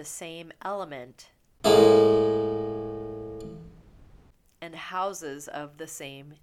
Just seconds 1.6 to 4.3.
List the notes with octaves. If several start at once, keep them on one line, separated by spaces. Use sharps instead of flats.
A2 G#3 A#3 E4